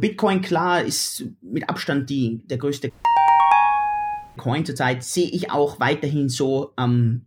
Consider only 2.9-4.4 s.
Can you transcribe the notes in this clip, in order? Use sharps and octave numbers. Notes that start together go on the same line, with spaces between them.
A#5
G5
A#5
C#6
G#5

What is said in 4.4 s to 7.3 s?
Coin zurzeit. Sehe ich auch weiterhin so. Ähm,